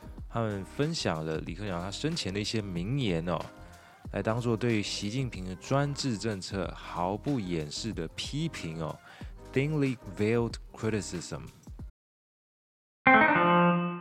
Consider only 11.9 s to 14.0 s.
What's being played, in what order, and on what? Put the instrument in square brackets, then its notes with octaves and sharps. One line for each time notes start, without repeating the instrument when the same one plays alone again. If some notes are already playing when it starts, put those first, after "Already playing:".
[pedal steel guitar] C4
A3
D#4
D4
F3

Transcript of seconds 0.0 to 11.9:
他们分享了李克强他生前的一些名言哦。来当做对习近平的专制政策毫不掩饰的批评哦，thinly veiled criticism